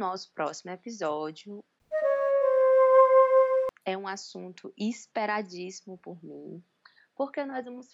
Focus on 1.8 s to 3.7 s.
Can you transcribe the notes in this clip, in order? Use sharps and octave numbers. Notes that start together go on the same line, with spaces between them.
D#5
C#5
C5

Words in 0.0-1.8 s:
nosso próximo episódio